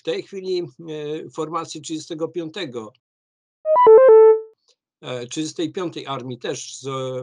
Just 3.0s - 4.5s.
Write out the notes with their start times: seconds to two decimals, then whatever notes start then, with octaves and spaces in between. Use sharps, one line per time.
3.65 D#5
3.76 B5
3.87 A4
3.98 C5
4.09 A4